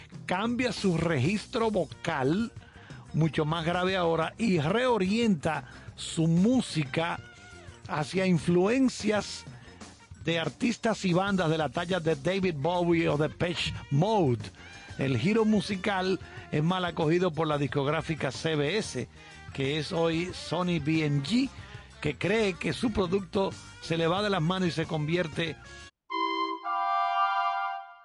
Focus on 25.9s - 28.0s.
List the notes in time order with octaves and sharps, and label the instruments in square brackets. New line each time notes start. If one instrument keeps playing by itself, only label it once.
[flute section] E4 G4 B5 [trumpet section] C6
[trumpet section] F5 G5 [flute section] B5 D6